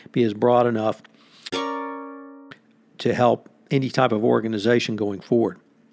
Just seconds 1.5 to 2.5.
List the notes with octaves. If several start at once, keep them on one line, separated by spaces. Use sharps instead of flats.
C#4 A#4 D5 C#6